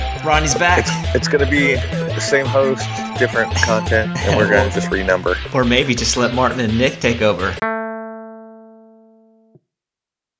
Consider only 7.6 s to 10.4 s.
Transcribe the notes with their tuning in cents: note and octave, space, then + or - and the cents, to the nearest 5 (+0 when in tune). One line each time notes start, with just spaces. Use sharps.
A3 +20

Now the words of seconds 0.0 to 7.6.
gonna- Ronnie's back. It's gonna be the same host, different content, and we're gonna just renumber. Or maybe just let Martin and Nick take over.